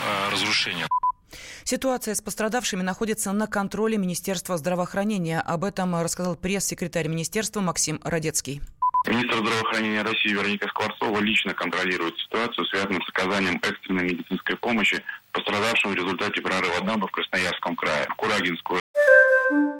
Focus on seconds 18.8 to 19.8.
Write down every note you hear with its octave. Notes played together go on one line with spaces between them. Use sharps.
D5
C5
C5
D4